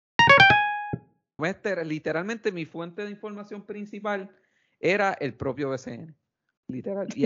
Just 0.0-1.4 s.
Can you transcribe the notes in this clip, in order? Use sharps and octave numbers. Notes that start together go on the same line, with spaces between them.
A#5
C#5
G5
G#5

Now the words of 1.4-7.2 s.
me literalmente mi fuente de información principal era el propio BCN. Literal. Y